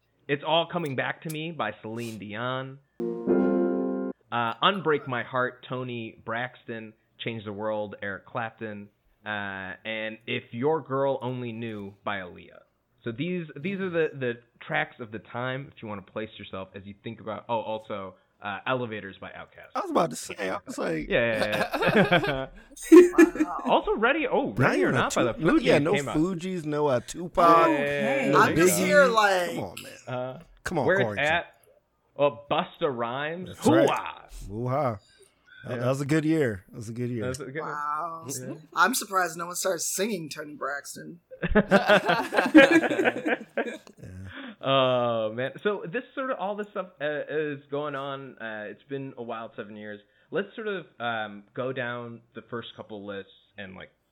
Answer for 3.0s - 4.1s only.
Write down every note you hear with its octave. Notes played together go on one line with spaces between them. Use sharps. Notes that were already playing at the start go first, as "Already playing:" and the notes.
Already playing: F3 A#3 F4
G3 C4 F4 A4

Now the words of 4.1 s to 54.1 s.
Uh, Unbreak My Heart, Toni Braxton. Change the World, Eric Clapton. Uh, and If Your Girl Only Knew by Aaliyah. So these these are the, the tracks of the time if you want to place yourself as you think about. Oh, also uh, Elevators by Outkast. I was about to say, I was like, Yeah, yeah, yeah. Also, Ready, oh, not Ready or even a Not by the Tu- Fugees yeah, no came out. Fugees, no uh, Tupac, Okay. no I'm just Biggie. here like come on, man, Uh, come on, where it's Quarantine. at, oh, Busta Rhymes. That's right. Hoo-ah! Woo-ha. That, Yeah. that was a good year. That was a good year. A good wow. Yeah. I'm surprised no one started singing Toni Braxton. oh man. So this sort of all this stuff uh, is going on uh, it's been a wild seven years. Let's sort of um, go down the first couple lists and like